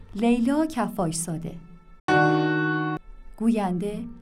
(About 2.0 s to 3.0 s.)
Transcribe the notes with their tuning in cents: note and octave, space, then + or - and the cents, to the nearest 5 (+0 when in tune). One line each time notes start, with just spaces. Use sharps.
D#3 +0 D4 +0 F#4 +0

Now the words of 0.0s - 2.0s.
لیلا کفاش ساده